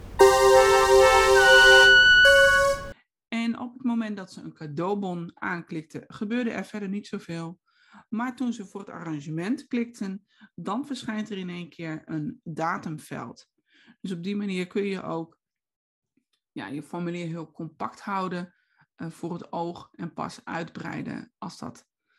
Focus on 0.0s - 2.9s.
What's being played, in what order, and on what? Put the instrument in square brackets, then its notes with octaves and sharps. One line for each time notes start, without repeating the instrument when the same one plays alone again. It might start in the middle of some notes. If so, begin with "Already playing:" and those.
[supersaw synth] G4 C5 A#5
[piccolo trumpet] A4
A4
F#6
[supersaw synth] C#5